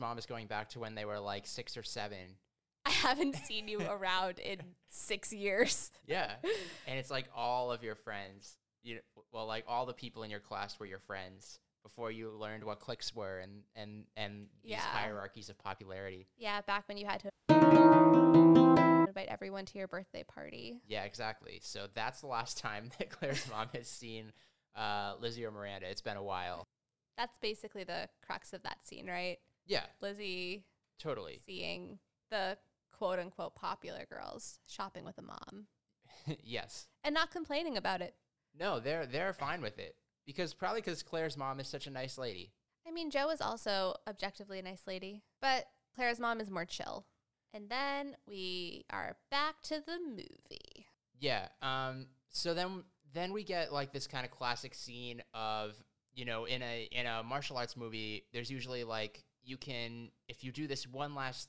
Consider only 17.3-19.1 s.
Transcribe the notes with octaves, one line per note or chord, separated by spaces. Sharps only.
E3 D#4
C#4
E3 D#4
E3
C4
E3
C4
C4 E4